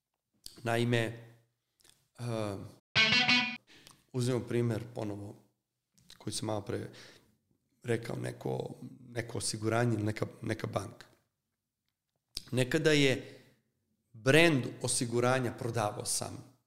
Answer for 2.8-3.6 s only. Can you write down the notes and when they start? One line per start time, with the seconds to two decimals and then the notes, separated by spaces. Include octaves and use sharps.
2.97 A3
3.13 B3
3.29 B3